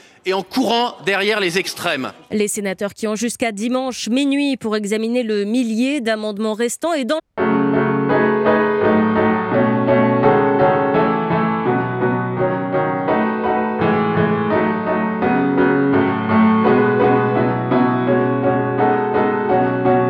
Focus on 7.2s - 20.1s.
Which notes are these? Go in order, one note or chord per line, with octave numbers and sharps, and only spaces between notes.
C#3 F#3 A3
C#3 F#3 A3
A3 D#4 G#4 B4
A3 D#4 G#4 B4
A2 F#3 A3 D#4
A2 F#3 A3 D#4
B2 A3 C#4
B2 A3 C#4
D#3 G#3 C#4 F#4 A4
D#3 G#3 C#4 F#4 A4
E3 A3 E4 A4
E3 A3 E4 A4
B2 F#3 B3
B2 F#3 B3
D#3 F#3 C#4
D#3 F#3 C#4
A3 D#4 F#4 B4
A3 D#4 F#4 B4
A2 E3 G#3
A2 E3 G#3
F#3 A3 D#4
F#3 A3 D#4
C#3 F#3 B3
C#3 F#3 B3
A2 F#3 A3
A2 F#3 A3
B2 G#3 B3 F#4 B4
B2 G#3 B3 F#4 B4
B2 F#3 B3 E4
B2 F#3 B3 E4
B2 G#3 C#4 F#4
B2 G#3 C#4 F#4
G#3 B3 D#4 F#4 A4
G#3 B3 D#4 F#4 A4
B2 F#3 C#4 F#4
B2 F#3 C#4 F#4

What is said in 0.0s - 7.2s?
et en courant derrière les extrêmes. Les sénateurs qui ont jusqu'à dimanche minuit pour examiner le millier d'amendements restants et dans